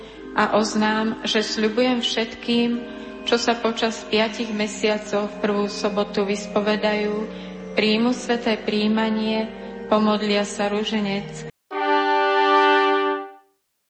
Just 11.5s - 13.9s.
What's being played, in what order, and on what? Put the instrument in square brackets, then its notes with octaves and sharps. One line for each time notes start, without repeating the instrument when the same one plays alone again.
[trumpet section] D4 G4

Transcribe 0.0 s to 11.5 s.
a oznám, že sľubujem všetkým, čo sa počas piatich mesiacov v prvú sobotu vyspovedajú, príjmu sveté príjmanie, pomodlia sa ruženec,